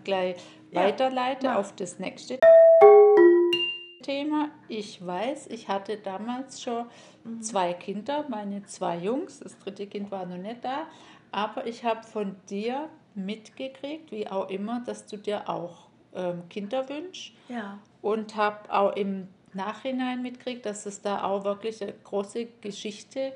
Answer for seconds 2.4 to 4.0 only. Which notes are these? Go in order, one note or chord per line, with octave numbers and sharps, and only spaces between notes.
E5
G#4 G5
F4
F7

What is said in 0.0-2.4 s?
gleich weiterleiten ja. auf das nächste